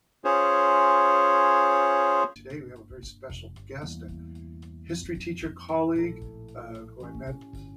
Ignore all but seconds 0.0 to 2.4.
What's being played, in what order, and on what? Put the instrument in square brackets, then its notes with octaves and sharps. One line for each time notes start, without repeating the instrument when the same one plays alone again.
[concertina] C#4 F4 G#4 C5 C#5